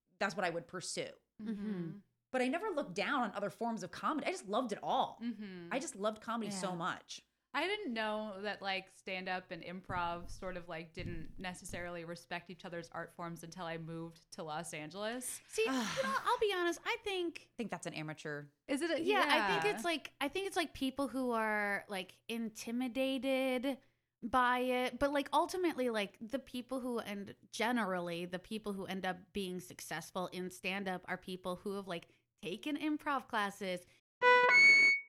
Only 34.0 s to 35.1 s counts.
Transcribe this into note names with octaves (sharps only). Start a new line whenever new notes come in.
B4
C#7